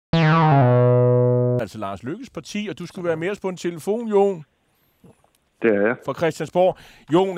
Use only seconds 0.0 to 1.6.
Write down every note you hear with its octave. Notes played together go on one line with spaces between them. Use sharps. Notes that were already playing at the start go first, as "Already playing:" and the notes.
E3
D#3
E3
D#3
C#3
B2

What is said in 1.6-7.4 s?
altså Lars Lykkes parti, og du skulle være med os på en telefon, Jon. Det er jeg. Fra Christiansborg. Jon,